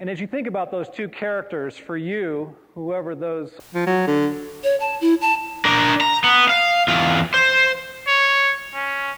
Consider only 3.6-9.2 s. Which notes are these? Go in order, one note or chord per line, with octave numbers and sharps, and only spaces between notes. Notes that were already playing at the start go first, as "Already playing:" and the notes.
F3
F#3
D3
C#5
A5
E4
A5
D4 A#4
A#5
B3
F5
E2 F4
C5
C#5
C#4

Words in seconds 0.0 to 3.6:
And as you think about those two characters, for you, whoever those.